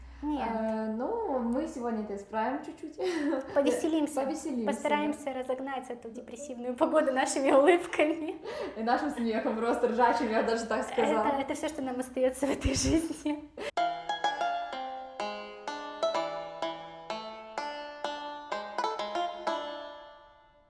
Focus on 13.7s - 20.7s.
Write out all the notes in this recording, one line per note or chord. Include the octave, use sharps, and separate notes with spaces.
E3 F5
G#5
D4 G#5
F5
C4
G#3
D4
E5
E3 D5
E3
A3
D4
D4
G#3 C5
B4
A4
G#3
F4
D4 E4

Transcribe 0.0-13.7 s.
Нет, Э, ну, мы сегодня это исправим чуть-чуть. повеселимся. Повеселимся. Постараемся разогнать эту депрессивную погоду нашими улыбками. да. И нашим смехом просто ржачим, я даже так сказала. Это, это все, что нам остается в этой жизни.